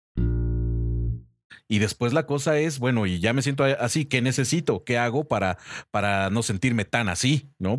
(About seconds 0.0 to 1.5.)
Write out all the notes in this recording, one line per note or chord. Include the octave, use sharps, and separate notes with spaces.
A#1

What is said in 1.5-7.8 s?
Y después la cosa es, bueno, y ya me siento así, ¿qué necesito? ¿Qué hago para, para no sentirme tan así, ¿no?